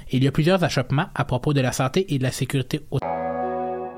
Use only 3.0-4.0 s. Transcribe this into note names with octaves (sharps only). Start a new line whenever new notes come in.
E2 B3 C#5
F#4